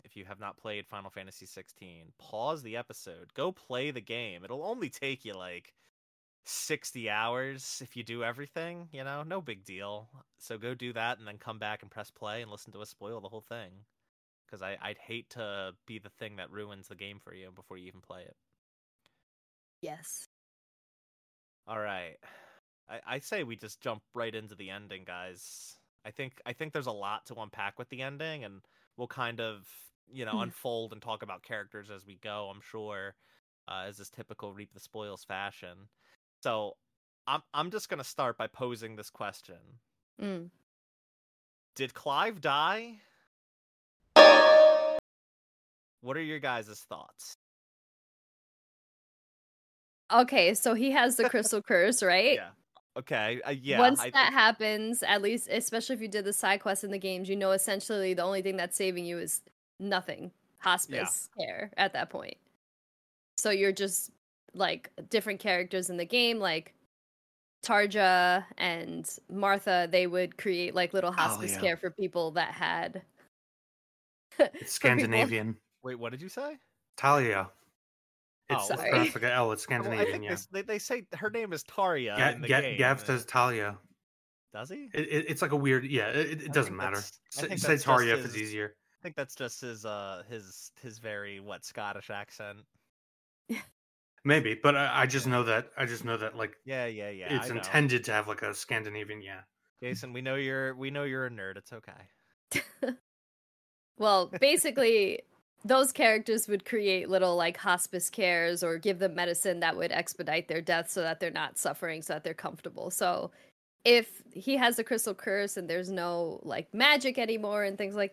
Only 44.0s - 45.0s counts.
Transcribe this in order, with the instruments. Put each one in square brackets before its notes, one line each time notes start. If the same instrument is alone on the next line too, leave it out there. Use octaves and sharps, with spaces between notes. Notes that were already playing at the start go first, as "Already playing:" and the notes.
[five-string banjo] D#4 C#5 D5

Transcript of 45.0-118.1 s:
What are your guys' thoughts? Okay, so he has the crystal curse, right? Yeah. Okay. Uh, yeah. Once I, that happens, at least, especially if you did the side quest in the games, you know essentially the only thing that's saving you is nothing hospice yeah. care at that point. So you're just like different characters in the game, like Tarja and Martha, they would create like little hospice oh, yeah. care for people that had. it's Scandinavian. Wait, what did you say? Talia. It's oh, sorry. Forget, oh, it's Scandinavian. yeah. They, they, say her name is Tarja. Ga- in the Ga- game. Gav says Talia. Does he? It, it, it's like a weird. Yeah, it, it doesn't matter. Say, say Tarja if it's easier. I think that's just his uh his his very what Scottish accent. Maybe, but I, I, just know that I just know that like yeah yeah yeah it's intended to have like a Scandinavian yeah. Jason, we know you're we know you're a nerd. It's okay. well, basically, those characters would create little like hospice cares or give them medicine that would expedite their death so that they're not suffering, so that they're comfortable. So if he has the crystal curse and there's no like magic anymore and things like